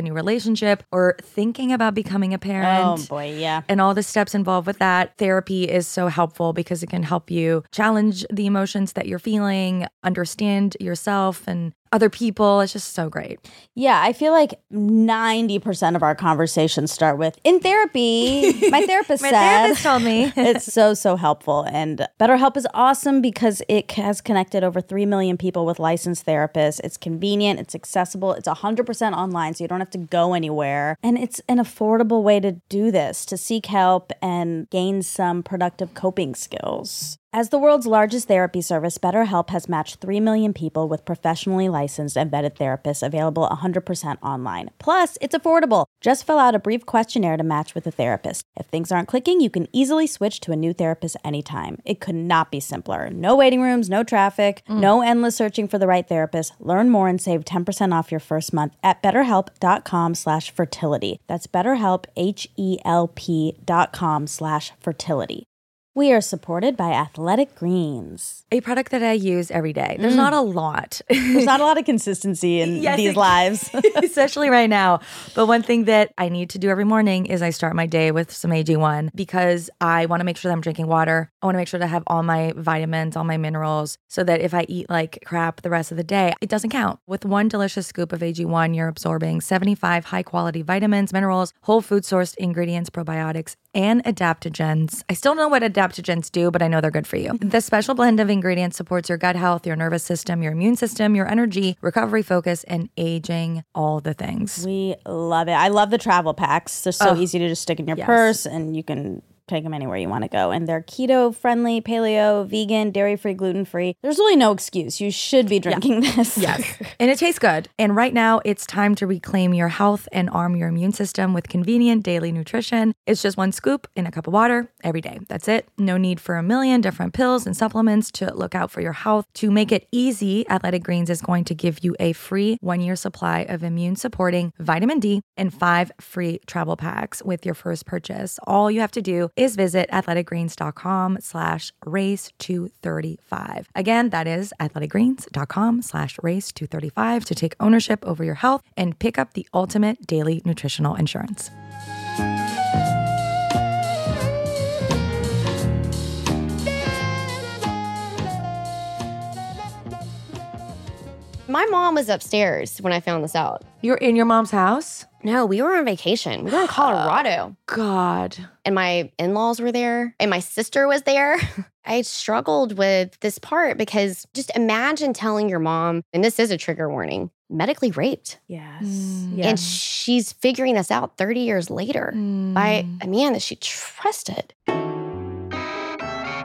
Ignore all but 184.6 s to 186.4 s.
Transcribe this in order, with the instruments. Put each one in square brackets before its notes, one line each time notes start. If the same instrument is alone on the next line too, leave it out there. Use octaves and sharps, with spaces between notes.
[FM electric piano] D#3 D#4 E4 [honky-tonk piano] E3 C4 C#4 [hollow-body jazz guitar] F#4 A4
[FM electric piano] F#2
[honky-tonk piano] C4 [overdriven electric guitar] D#4 E4
[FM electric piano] G4 G#4 C#7
[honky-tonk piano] D#2 C3 G6 [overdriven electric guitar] E5
[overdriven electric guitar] C#5 F5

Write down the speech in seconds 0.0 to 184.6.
new relationship or thinking about becoming a parent, Oh boy, yeah. and all the steps involved with that, therapy is so helpful because it can help you challenge the emotions that you're feeling, understand yourself and other people. It's just so great. Yeah, I feel like 90% of our conversations start with in therapy. My therapist My said. therapist told me. it's so, so helpful. And BetterHelp is awesome because it has connected over 3 million people with licensed therapists. It's convenient, it's accessible, it's 100% online, so you don't have to go anywhere. And it's an affordable way to do this, to seek help and gain some productive coping skills. As the world's largest therapy service, BetterHelp has matched 3 million people with professionally licensed and vetted therapists available 100% online. Plus, it's affordable. Just fill out a brief questionnaire to match with a therapist. If things aren't clicking, you can easily switch to a new therapist anytime. It could not be simpler. No waiting rooms, no traffic, mm. no endless searching for the right therapist. Learn more and save 10% off your first month at betterhelp.com slash fertility. That's betterhelp, H-E-L-P dot com slash fertility. We are supported by Athletic Greens. a product that I use every day. There's mm. not a lot. There's not a lot of consistency in Yes, these lives. especially right now. But one thing that I need to do every morning is I start my day with some AG1 because I want to make sure that I'm drinking water. I want to make sure to have all my vitamins, all my minerals, so that if I eat like crap the rest of the day, it doesn't count. With one delicious scoop of AG1, you're absorbing 75 high quality vitamins, minerals, whole food sourced ingredients, probiotics, and adaptogens. I still don't know what adaptogens do, but I know they're good for you. The special blend of ingredients supports your gut health, your nervous system, your immune system, your energy, recovery focus, and aging, all the things. we love it. I love the travel packs. They're so Oh, easy to just stick in your yes. purse and you can take them anywhere you want to go. And they're keto friendly, paleo, vegan, dairy free, gluten free. There's really no excuse. You should be drinking this. Yes. and it tastes good. And right now, it's time to reclaim your health and arm your immune system with convenient daily nutrition. It's just one scoop in a cup of water every day. That's it. No need for a million different pills and supplements to look out for your health. To make it easy, Athletic Greens is going to give you a free one year supply of immune supporting vitamin D and five free travel packs with your first purchase. All you have to do is visit athleticgreens.com slash race 235. Again, that is athleticgreens.com slash race 235 to take ownership over your health and pick up the ultimate daily nutritional insurance. My mom was upstairs when I found this out. You're in your mom's house? No, we were on vacation. We were in Colorado. God. and my in laws were there, and my sister was there. I struggled with this part because just imagine telling your mom, and this is a trigger warning, medically raped. Yes. Mm. Yeah. And she's figuring this out 30 years later by a man that she trusted.